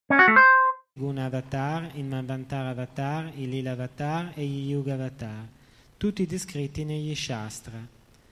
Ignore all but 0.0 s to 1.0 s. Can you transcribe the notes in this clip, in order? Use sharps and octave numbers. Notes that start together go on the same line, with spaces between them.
C#4
F#4
A3
C5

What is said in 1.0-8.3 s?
Guna Avatar, il Manvantar Avatar, il Lila Avatar e gli Yuga Avatar, tutti descritti negli Shastra.